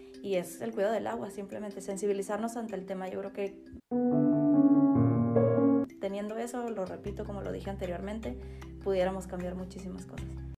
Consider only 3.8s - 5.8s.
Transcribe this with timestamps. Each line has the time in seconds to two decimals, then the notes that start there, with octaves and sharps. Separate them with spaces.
3.91 B3
4.11 D3 E5
4.32 D3
4.53 C#4
4.74 C#4
4.95 A#2
5.15 A#2
5.35 A#3 C#5
5.57 C#4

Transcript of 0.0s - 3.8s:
y es el cuidado del agua, simplemente sensibilizarnos ante el tema. Yo creo que